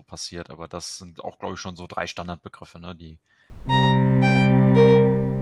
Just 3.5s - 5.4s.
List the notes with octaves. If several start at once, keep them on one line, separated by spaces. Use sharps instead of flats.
C3 G3 A#5
G5
A#4